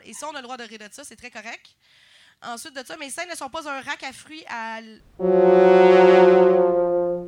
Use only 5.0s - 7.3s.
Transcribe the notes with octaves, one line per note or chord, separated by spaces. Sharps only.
F3 F#3